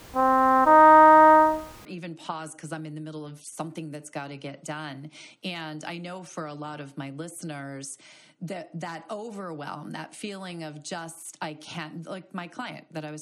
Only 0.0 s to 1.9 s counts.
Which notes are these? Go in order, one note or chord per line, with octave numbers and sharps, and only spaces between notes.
C4
D#4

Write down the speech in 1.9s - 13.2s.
even pause because I'm in the middle of something that's got to get done. And I know for a lot of my listeners that that overwhelm, that feeling of just I can't, like my client that I was